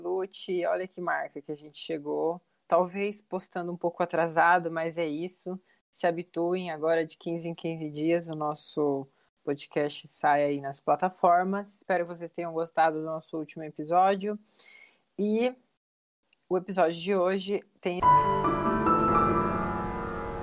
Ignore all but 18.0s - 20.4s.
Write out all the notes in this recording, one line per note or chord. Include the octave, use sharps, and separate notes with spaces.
D3 B5
G2
E4 D6
A3
E3 E6
F#2
D6
E4